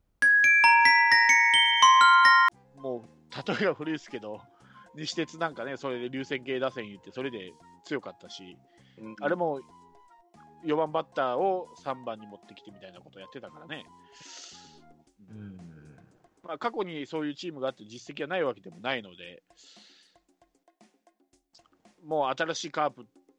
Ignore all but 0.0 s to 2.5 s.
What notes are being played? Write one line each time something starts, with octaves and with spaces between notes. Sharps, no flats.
G#6
D7
A#5
B6
A#6
C#7
G7
C6
F6
A#6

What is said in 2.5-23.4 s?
もう、例えが古いですけど、西鉄なんかね、それで流線形打線言って、それで強かったし、うんあれも 4番バッターを3番に持ってきてみたいなことをやってたからね、うん。まあ、過去にそういうチームがあって実績がないわけでもないので、もう新しいカープっ